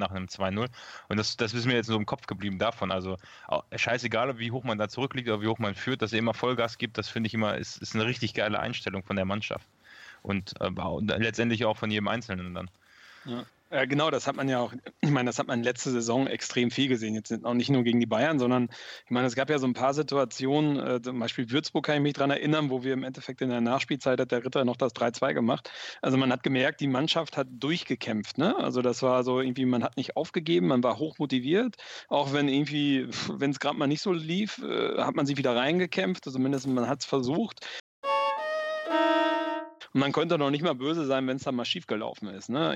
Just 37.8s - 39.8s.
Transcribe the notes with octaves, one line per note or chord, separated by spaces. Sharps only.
C#5 A5
D#5
D#4 E4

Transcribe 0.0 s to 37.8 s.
nach einem 2-0. Und das, das ist mir jetzt so im Kopf geblieben davon. Also scheißegal, wie hoch man da zurückliegt oder wie hoch man führt, dass er immer Vollgas gibt, das finde ich immer, ist, ist eine richtig geile Einstellung von der Mannschaft. Und, äh, und letztendlich auch von jedem Einzelnen dann. Ja. Äh, genau, das hat man ja auch, ich meine, das hat man letzte Saison extrem viel gesehen. Jetzt auch nicht nur gegen die Bayern, sondern ich meine, es gab ja so ein paar Situationen, äh, zum Beispiel Würzburg kann ich mich dran erinnern, wo wir im Endeffekt in der Nachspielzeit hat der Ritter noch das 3-2 gemacht. Also man hat gemerkt, die Mannschaft hat durchgekämpft. Ne? Also das war so irgendwie, man hat nicht aufgegeben, man war hoch motiviert. Auch wenn irgendwie, wenn es gerade mal nicht so lief, äh, hat man sich wieder reingekämpft. Also zumindest man hat es versucht.